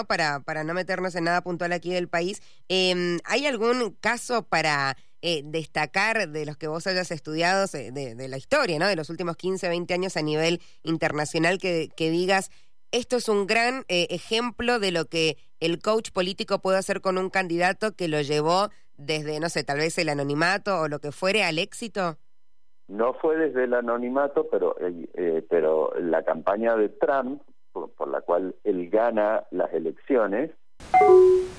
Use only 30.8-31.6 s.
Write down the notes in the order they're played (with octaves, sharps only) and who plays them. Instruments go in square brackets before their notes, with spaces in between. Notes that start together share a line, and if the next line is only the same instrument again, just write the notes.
[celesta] F#5
G#4
F#4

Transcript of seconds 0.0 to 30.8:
Para, para no meternos en nada puntual aquí del país. Eh, ¿Hay algún caso para eh, destacar de los que vos hayas estudiado de, de, la historia, ¿no? De los últimos 15, 20 años a nivel internacional que, digas, esto es un gran eh, ejemplo de lo que el coach político puede hacer con un candidato que lo llevó desde, no sé, tal vez el anonimato o lo que fuere al éxito? No fue desde el anonimato, pero, eh, eh, pero la campaña de Trump, por, la cual él gana las elecciones,